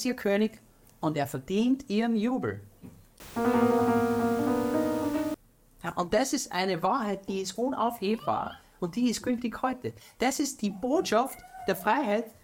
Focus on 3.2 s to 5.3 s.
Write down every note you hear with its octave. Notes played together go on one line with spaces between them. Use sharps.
A#3
B3
A#3
B3
A#3
B3
A#3
A#3
D4
B3
D#4
D4
D#4